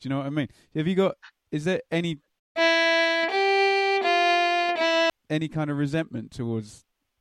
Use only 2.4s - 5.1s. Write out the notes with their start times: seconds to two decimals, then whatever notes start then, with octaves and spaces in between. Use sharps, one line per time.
2.58 E4
3.31 G4
4.04 F4
4.77 E4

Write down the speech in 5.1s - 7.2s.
any kind of resentment towards